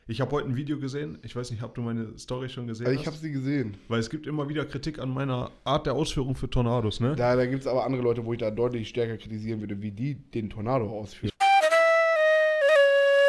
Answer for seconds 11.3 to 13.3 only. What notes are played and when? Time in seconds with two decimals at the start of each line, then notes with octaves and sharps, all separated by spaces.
11.41 G5
11.62 D#5
11.70 E5
12.16 D#5
12.62 C#5
12.69 D#5
12.76 C#5